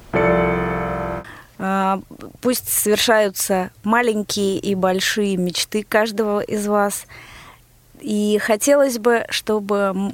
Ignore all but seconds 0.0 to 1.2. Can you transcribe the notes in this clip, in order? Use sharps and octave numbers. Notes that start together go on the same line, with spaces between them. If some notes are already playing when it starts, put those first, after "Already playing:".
C2 F3 A4 D5 C#7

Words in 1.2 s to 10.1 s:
а, пусть совершаются маленькие и большие мечты каждого из вас. И хотелось бы, чтобы